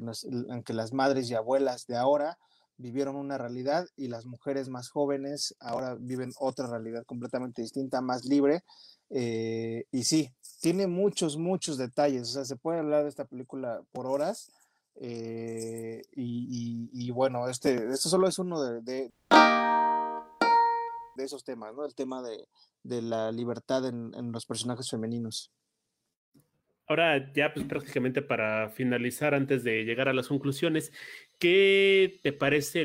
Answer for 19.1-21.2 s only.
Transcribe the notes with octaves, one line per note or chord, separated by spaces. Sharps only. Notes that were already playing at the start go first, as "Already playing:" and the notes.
A#3 D#4 G4
A#4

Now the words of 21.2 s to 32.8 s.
esos temas, ¿no? El tema de, la libertad en los personajes femeninos. Ahora ya pues prácticamente para finalizar, antes de llegar a las conclusiones, ¿qué te parece